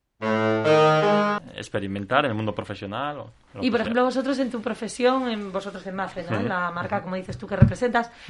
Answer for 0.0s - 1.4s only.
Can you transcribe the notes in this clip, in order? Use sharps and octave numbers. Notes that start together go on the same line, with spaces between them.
A2
D#3
G#3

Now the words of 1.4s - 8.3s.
experimentar en el mundo profesional. O y por ejemplo, vosotros en tu profesión, en vosotros en Mafre, ¿no? la marca, como dices tú, que representas,